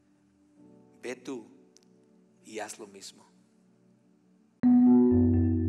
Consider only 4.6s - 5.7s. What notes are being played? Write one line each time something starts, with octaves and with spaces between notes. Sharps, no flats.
B3
F#4
F#2
F#2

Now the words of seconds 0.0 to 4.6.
Ve tú y haz lo mismo.